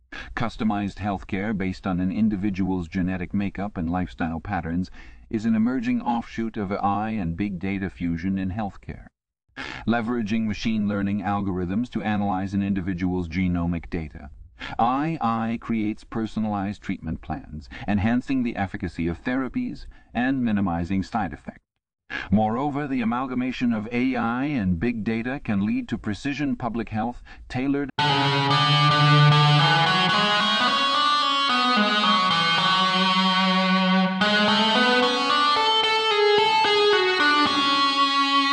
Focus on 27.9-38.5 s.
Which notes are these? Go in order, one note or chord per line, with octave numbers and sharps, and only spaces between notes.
D3
C#3
D3
D3
D3
E3
F#3
F#3
G#3
A3
B3
C#4
D4
C#4
B3
G#3
F#3
E3
F#3
G#3
A3
B3
C#4
D4
A4
A4
G#4
A4
G#4
F#4
D4
C#4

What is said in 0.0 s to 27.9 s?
customized healthcare based on an individual's genetic makeup and lifestyle patterns is an emerging offshoot of AI and big data fusion in healthcare. Leveraging machine learning algorithms to analyze an individual's genomic data AI creates personalized treatment plans, enhancing the efficacy of therapies and minimizing side effects. Moreover, the amalgamation of AI and big data can lead to precision public health, tailored